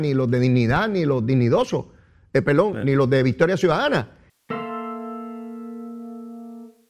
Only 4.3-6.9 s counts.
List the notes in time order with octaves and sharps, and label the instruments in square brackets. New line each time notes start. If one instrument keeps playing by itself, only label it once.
[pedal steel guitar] A#3 A4 E5 F5 C6